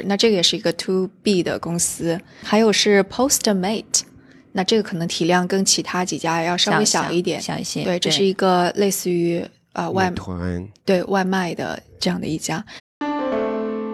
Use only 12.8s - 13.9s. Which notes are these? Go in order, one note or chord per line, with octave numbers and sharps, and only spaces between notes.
D4
C4
A3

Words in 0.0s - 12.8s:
那这个也是一个 to B 的公司。还有是 Postmate，那这个可能体量跟其他几家要稍微小一点，小一些。对，这是一个类似于。啊，外团对外卖的这样的一家，